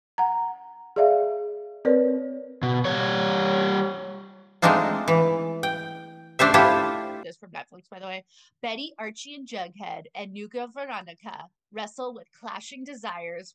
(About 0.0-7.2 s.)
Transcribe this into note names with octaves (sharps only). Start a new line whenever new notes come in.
F#5 A#5
G#4 D5 E5 F5
C4 A#4 B4 C#5 D5
B2
G3 C#5
G#3 A3 C4 D4 D#4 F4
E3
G5
A3 D4 A4 C5 E5
D4 E4 F4 G4 A4 C5